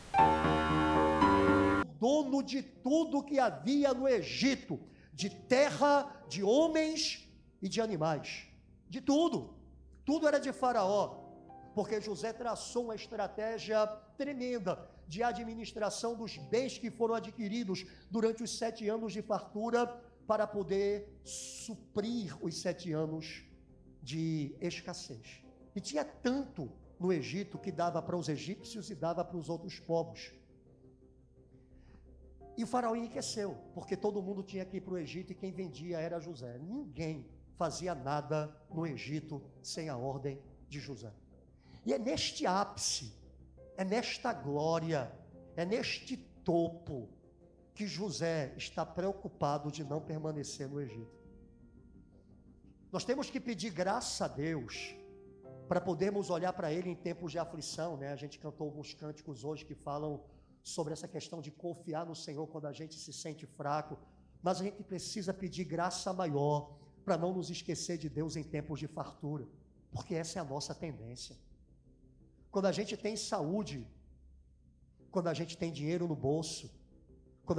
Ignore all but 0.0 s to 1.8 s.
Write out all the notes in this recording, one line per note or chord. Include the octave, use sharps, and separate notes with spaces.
G5
D#2 A5
D#2
D#3
D#2
G2 B5
G2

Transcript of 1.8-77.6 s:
dono de tudo que havia no Egito, de terra, de homens e de animais, de tudo. Tudo era de Faraó, porque José traçou uma estratégia tremenda de administração dos bens que foram adquiridos durante os sete anos de fartura para poder suprir os sete anos de escassez. E tinha tanto no Egito que dava para os egípcios e dava para os outros povos. E o faraó enriqueceu, porque todo mundo tinha que ir para o Egito e quem vendia era José. Ninguém fazia nada no Egito sem a ordem de José. E é neste ápice, é nesta glória, é neste topo que José está preocupado de não permanecer no Egito. Nós temos que pedir graça a Deus para podermos olhar para Ele em tempos de aflição, né? A gente cantou alguns cânticos hoje que falam sobre essa questão de confiar no Senhor quando a gente se sente fraco, mas a gente precisa pedir graça maior para não nos esquecer de Deus em tempos de fartura, porque essa é a nossa tendência. Quando a gente tem saúde, quando a gente tem dinheiro no bolso, quando